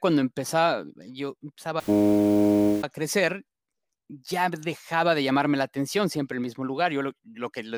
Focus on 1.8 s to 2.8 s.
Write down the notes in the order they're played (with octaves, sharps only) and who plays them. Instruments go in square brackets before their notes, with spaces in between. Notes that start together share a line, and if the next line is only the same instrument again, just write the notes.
[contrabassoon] G#2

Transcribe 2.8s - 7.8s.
a crecer, ya dejaba de llamarme la atención siempre el mismo lugar. Yo lo, que le